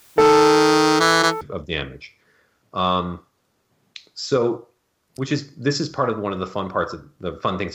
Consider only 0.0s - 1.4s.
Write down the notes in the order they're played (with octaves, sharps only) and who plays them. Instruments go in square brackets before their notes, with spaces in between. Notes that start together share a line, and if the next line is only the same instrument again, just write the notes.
[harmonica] D#3 [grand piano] A4
[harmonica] E3
E3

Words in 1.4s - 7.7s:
of, of damage. Um, so which is this is part of one of the fun parts of the fun things